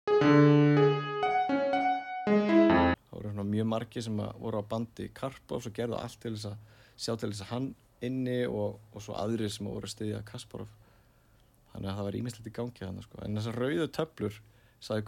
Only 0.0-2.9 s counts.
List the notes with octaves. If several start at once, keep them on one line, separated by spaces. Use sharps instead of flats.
G#4
D3
G#4
F#5
C#4
F#5
G#3
E4
F2